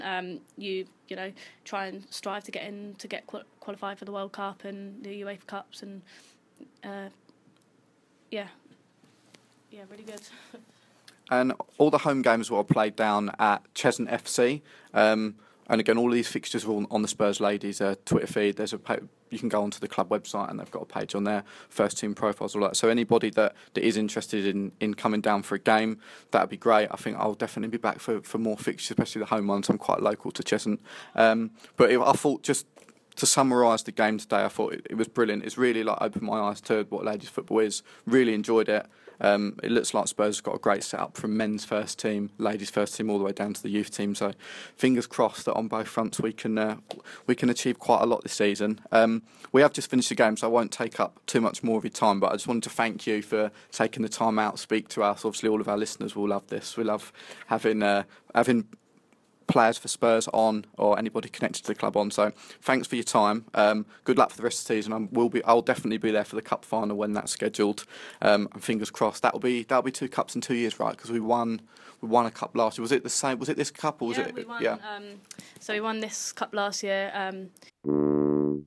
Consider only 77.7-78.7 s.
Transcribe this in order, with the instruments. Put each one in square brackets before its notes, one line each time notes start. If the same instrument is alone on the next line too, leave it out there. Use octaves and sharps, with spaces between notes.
[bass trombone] D2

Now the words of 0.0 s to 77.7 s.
Um, you, you know, try and strive to get in to get qual- qualified for the World Cup and the UEFA Cups, and uh, yeah, yeah, really good. and all the home games were played down at Cheshunt FC. Um, and again, all these fixtures are on, on the Spurs ladies' uh, Twitter feed. There's a you can go onto the club website and they've got a page on there, first team profiles, all that. So anybody that, that is interested in, in coming down for a game, that'd be great. I think I'll definitely be back for, for more fixtures, especially the home ones. I'm quite local to Cheshunt. Um, but if, I thought just to summarise the game today, I thought it, it, was brilliant. It's really like opened my eyes to what ladies football is. Really enjoyed it. Um, it looks like Spurs have got a great setup from men's first team, ladies first team, all the way down to the youth team. So, fingers crossed that on both fronts we can uh, we can achieve quite a lot this season. Um, we have just finished the game, so I won't take up too much more of your time. But I just wanted to thank you for taking the time out, to speak to us. Obviously, all of our listeners will love this. We love having uh, having players for Spurs on or anybody connected to the club on. So thanks for your time. Um, good luck for the rest of the season. I will be. I'll definitely be there for the cup final when that's scheduled. Um, and fingers crossed that'll be that'll be two cups in two years, right? Because we won we won a cup last year. Was it the same? Was it this cup or was yeah, it? We won, yeah. Um, so we won this cup last year. Um,